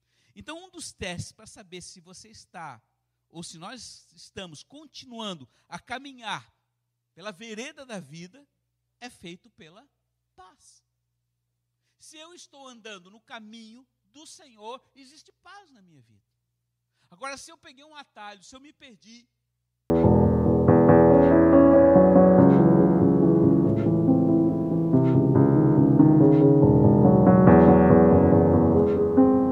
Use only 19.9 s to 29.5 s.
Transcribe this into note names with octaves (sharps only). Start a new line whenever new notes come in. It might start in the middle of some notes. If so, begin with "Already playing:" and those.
Already playing: E2
E1
E1
E2
E2
E2
C#4
E4
C#4
C#4
F#3
F#3
C#2
E3
C#3
C#2
E3
C#2
A2
E3
C4
E4
E4
E3
C3
C#2
C#2
D#3
C#2
D#3
C#3
C#3
E1
E1
F#3
F#3
E2
F#3
E2
F#1
E2
E2
G#3
G#3
C4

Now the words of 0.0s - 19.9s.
Então, um dos testes para saber se você está, ou se nós estamos continuando a caminhar pela vereda da vida, é feito pela paz. Se eu estou andando no caminho do Senhor, existe paz na minha vida. Agora, se eu peguei um atalho, se eu me perdi,